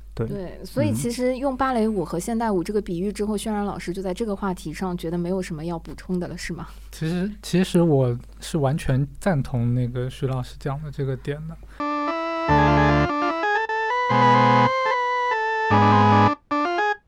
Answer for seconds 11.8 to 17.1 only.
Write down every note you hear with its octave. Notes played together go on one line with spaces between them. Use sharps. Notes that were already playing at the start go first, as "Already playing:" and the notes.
Already playing: D4
E4
D2 D3 A3 A4
G#4
F4
G#4
F4
D4
F4
E4
G#4
A4
A4
B4
B2 G#3 B3 C5
B4
C5
A4
B4
A4
G#2 G#3 B3 D4
D4
C4
D4
D4
F4
G#4